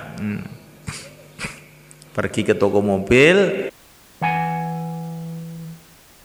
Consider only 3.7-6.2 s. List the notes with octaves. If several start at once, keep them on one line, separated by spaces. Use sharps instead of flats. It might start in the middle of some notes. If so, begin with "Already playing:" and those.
E3 F#5 G#5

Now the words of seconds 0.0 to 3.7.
Hmm. Pergi ke toko mobil,